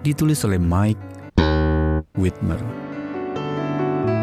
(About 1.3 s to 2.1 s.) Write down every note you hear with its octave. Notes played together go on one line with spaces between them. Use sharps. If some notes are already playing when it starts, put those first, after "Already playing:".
D#2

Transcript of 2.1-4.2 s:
Whitmer.